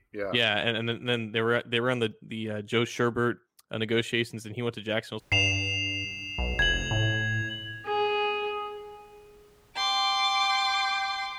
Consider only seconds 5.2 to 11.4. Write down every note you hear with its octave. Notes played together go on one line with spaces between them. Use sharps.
G2 C7 E7 F7
B1
F1 G#6 F#7
A2
G#4
G5 C6 D6